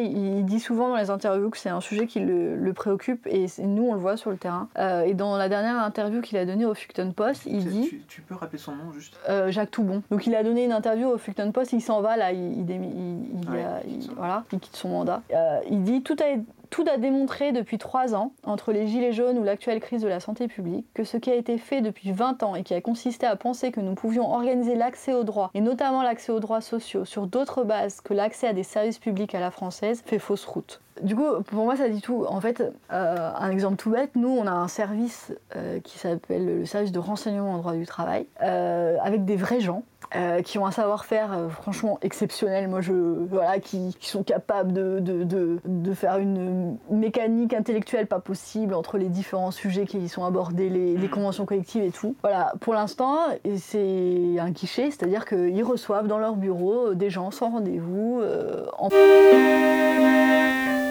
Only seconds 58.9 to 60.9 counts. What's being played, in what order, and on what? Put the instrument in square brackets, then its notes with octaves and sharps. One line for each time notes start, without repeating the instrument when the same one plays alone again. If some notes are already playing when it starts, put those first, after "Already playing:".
Already playing: [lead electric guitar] D#4 [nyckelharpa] G4
[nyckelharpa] C4
C4
[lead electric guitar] D5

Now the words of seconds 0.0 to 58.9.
Il dit souvent dans les interviews que c'est un sujet qui le, préoccupe et nous on le voit sur le terrain. et dans la dernière interview qu'il a donnée au Fucton Post, il dit. Tu, tu, peux rappeler son nom juste? Jacques Toubon. Donc il a donné une interview au Fulton Post, il s'en va là, il, il, voilà, il quitte son mandat. Euh, il dit tout a, tout a démontré depuis trois ans, entre les gilets jaunes ou l'actuelle crise de la santé publique, que ce qui a été fait depuis 20 ans et qui a consisté à penser que nous pouvions organiser l'accès aux droits, et notamment l'accès aux droits sociaux, sur d'autres bases que l'accès à des services publics à la française, fait fausse route. Du coup, pour moi, ça dit tout. En fait, euh, un exemple tout bête, nous, on a un service euh, qui s'appelle le service de renseignement en droit du travail, avec des vrais gens euh, qui ont un savoir-faire euh, franchement exceptionnel, moi je voilà, qui, sont capables de, de, de, faire une mécanique intellectuelle pas possible entre les différents sujets qui sont abordés, les, les conventions collectives et tout. Voilà, pour l'instant, c'est un guichet, c'est-à-dire qu'ils reçoivent dans leur bureau des gens sans rendez-vous, euh, en